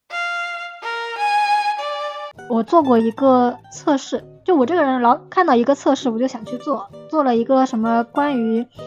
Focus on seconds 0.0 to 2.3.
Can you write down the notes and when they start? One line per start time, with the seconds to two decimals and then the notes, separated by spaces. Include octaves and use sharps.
0.11 F5
0.83 A#4
1.18 G#5
1.79 D5